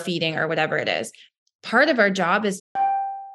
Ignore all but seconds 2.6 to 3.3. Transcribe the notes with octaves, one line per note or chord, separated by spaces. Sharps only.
G5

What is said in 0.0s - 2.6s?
feeding or whatever it is. Part of our job is